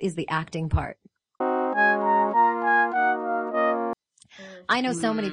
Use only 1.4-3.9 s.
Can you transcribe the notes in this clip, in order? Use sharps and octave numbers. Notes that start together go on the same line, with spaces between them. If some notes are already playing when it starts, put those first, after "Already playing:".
Already playing: C4 D#4 F#4
G#3 C#4 F#4 G#5
A#5
A#3 F4 A#5
G#5
A#3 D#4 F#4 F#5
F5
A#3 C#4 F4 D#5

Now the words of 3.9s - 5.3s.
Hmm. I know so many mm.